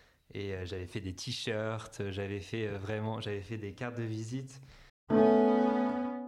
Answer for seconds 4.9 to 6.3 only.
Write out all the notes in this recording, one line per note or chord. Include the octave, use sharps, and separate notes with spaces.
A3 B3 C#4